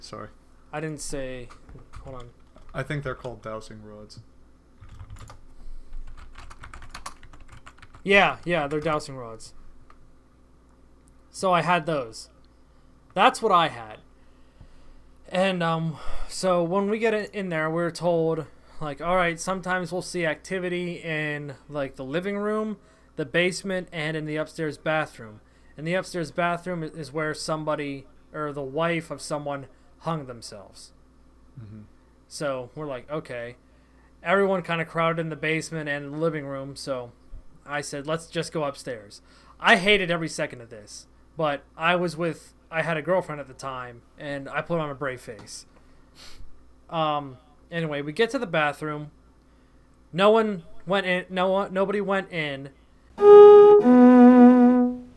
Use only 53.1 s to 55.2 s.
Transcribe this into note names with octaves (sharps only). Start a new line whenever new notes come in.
G#4
B3